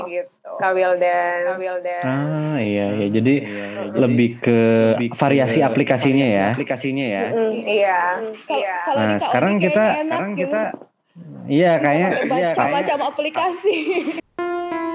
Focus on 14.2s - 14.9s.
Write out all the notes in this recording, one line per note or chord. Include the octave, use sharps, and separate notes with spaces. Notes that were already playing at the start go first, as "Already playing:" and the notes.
F4
E4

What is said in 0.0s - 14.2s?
gitu. Kak Wildan. Kak Wildan. Ah iya iya jadi lebih ke variasi aplikasinya ya. Aplikasinya ya. Mm, iya. Kalau Iya. di Nah, sekarang kita sekarang kita iya kayaknya iya kayaknya macam-macam aplikasi.